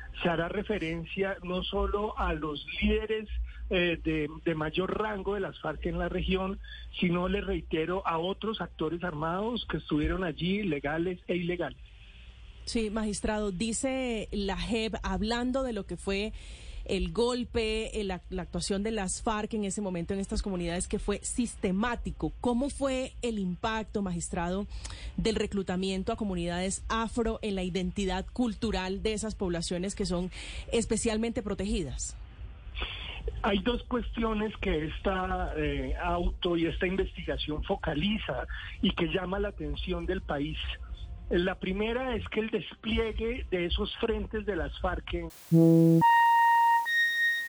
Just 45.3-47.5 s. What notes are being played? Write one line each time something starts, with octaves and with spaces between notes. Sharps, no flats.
E3
A#5
A#6